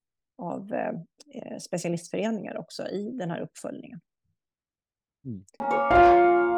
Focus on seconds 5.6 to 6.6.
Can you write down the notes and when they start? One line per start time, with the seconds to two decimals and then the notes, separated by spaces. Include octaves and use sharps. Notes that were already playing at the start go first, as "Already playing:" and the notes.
Already playing: A#3 C#4
5.71 C#5
5.91 F4 F5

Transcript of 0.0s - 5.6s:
av eh, specialistföreningar också i den här uppföljningen. Mm.